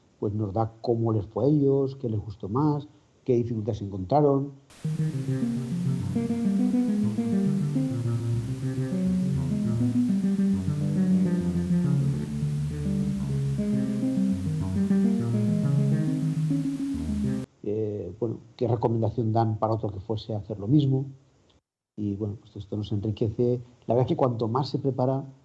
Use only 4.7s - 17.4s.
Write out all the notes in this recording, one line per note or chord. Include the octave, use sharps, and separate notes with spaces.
D#3
D#3
C3
C3
A#3
C3
F3
C3
G2
A#3
A#3
G3
B3
B3
G#3
A2
A#3
G3
D3
D3
C4
A#2
A#2
A#2
C2
C3
C3
C3
F#3
E2
C#3
E2
G#3
A#2
B3
B3
G3
G3
G3
F#2
D3
G2
F#3
G2
F3
F2
F3
F3
C#3
D2
D2
D2
D3
D#2
D3
G3
C#2
C#2
C#3
C#2
G#3
C3
G#3
C4
G3
F#2
D#3
F#2
G3
G3
A#3
A#2
G#3
E3
C#3
G#3
D#3
C4
D#3
D#3
C#4
C#4
C#4
D#2
G#3
C3